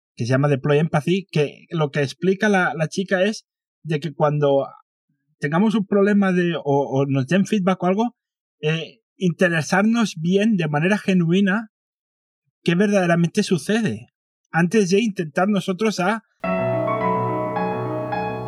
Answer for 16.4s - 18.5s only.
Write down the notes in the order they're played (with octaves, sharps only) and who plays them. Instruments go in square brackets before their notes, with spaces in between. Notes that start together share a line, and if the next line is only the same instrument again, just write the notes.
[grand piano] F#3 E5
B2
D#4
A3 C#6
F#3 B5
B2
D#4
A3
F#3 G#5
B2
D#4
A3
F#3 G#5
B2